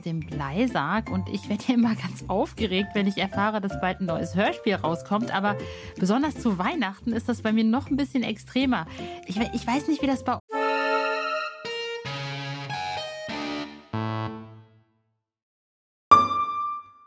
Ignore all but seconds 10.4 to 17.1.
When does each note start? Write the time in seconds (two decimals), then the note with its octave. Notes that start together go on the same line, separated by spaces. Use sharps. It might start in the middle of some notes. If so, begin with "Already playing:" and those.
10.52 C#4 A4 D#5 E6 F6
11.65 A#4
12.05 C#3
12.70 F#5 G#5
12.97 D#5
13.29 A3 D4
13.93 A2
16.11 D6